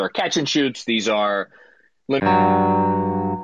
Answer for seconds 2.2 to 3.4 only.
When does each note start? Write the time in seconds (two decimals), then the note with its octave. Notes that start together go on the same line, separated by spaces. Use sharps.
2.22 G2 F#3